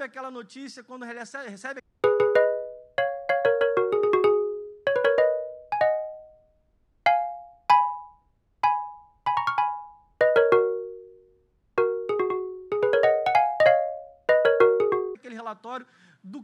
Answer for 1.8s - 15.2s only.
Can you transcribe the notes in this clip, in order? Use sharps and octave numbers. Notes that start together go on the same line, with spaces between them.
G#4 B4
G#4 B4
B4 D#5
C#5 F5
C#5 F5
A#4 C#5
A#4 C#5
F#4 A#4
G#4
G#4
F#4
G#4
C#5
B4
A#4 C#5
B4 D#5
G#5
D#5 F#5
F5 G#5
G#5 B5
G#5 B5
G#5 B5
A#5 C#6
C#6 F6
G#5 B5
B4 D#5
A#4 C#5
F#4 A#4
F#4 A#4
G#4
F#4
F#4
G#4
G#4 B4
A#4 C#5
D#5 F#5
F#5
F5 G#5
D#5
C#5 F5
B4 D#5
A#4 C#5
F#4 A#4
G#4
F#4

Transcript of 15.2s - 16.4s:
aquele relatório do